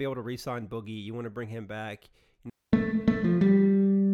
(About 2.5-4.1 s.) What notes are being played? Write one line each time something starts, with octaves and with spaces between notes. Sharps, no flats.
A3
A3
F3
G3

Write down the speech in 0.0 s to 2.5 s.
able to re-sign Boogie. You want to bring him back. You